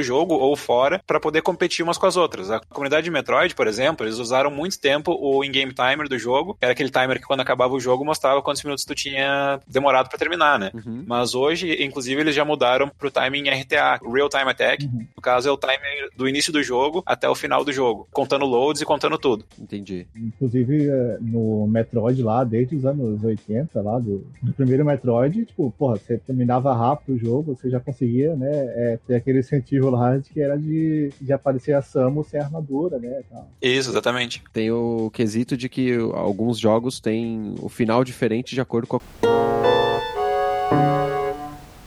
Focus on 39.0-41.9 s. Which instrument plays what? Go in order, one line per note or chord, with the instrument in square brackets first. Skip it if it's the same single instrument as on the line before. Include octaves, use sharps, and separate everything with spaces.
[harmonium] A#2 C#3 A#3 [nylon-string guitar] A#4
[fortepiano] B4 [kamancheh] A5
[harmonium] G#4 C#5 [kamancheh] F#5
[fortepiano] D3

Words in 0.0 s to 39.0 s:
jogo ou fora, pra poder competir umas com as outras. A comunidade de Metroid, por exemplo, eles usaram muito tempo o in-game timer do jogo, que era aquele timer que quando acabava o jogo mostrava quantos minutos tu tinha demorado pra terminar, né? Uhum. Mas hoje, inclusive, eles já mudaram pro timing RTA, Real Time Attack. No caso, é o timer do início do jogo até o final do jogo, contando loads e contando tudo. Entendi. Inclusive, eh, no Metroid lá, desde os anos 80, lá do, do primeiro Metroid, tipo, porra, você terminava rápido o jogo, você já conseguia, né, é, ter aquele incentivo lá de que era de, de aparecer a Samus sem armadura, né, tal. Isso, exatamente. Tem o quesito de que alguns jogos têm o final diferente de acordo com a